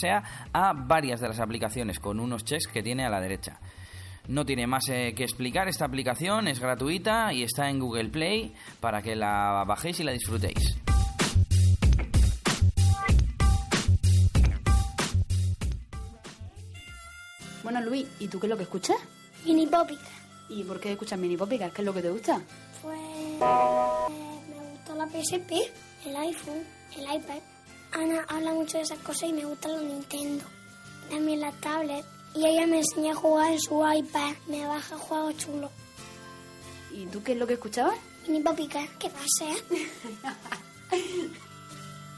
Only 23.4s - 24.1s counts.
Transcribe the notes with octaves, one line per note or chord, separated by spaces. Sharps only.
B3 D#5